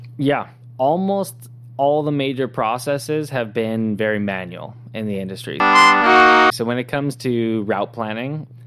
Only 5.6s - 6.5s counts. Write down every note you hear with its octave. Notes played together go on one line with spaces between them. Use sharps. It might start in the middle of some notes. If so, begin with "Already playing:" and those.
Already playing: G3 B3 D4
C6
A#3 D#4 F#4